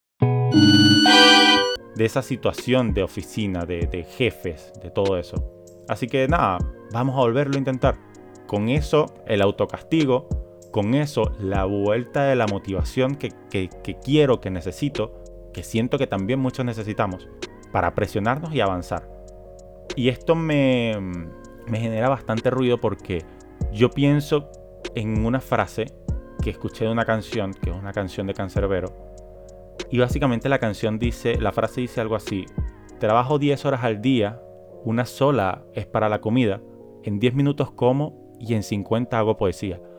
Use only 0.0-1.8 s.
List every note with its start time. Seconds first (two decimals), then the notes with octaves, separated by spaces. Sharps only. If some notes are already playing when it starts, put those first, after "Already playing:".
0.22 B2 B3 G#4
0.54 C2 G#2 A3 D4 D#4 F#6
1.06 G4 B4 F#5 G6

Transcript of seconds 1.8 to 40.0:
de esa situación de oficina, de, jefes, de todo eso. Así que nada, vamos a volverlo a intentar. Con eso, el autocastigo, con eso, la vuelta de la motivación que, que, quiero, que necesito, que siento que también muchos necesitamos, para presionarnos y avanzar. Y esto me, me genera bastante ruido porque yo pienso en una frase que escuché de una canción, que es una canción de Cancerbero, Y básicamente la canción dice, la frase dice algo así, trabajo 10 horas al día, una sola es para la comida, en 10 minutos como y en 50 hago poesía.